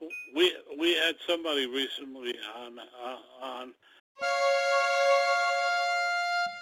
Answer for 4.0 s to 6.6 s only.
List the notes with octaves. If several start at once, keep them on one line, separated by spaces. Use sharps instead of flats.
C#5 F5 F6